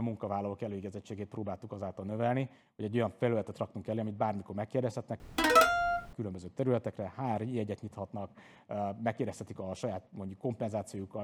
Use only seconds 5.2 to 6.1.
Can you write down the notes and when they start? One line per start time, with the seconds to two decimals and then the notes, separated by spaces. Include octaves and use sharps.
5.38 E4
5.44 D#4
5.50 B4
5.55 E5
5.61 F5